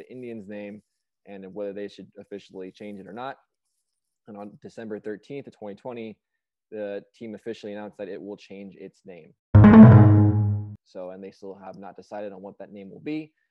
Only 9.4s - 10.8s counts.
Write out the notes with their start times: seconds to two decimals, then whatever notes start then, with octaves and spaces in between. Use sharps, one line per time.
9.55 G#2
9.64 G#3
9.73 A3
9.82 B2
9.92 G#2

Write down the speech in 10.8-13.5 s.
So, and they still have not decided on what that name will be.